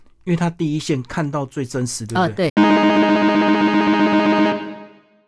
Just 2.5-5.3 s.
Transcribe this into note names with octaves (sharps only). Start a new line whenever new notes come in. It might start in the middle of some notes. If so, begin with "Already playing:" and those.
G#3 D#4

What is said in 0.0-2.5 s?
因为他第一线看到最真实，的啊、不对？